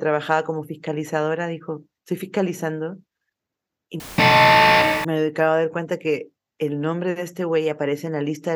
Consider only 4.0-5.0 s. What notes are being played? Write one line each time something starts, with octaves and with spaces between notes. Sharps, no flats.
D#4 A4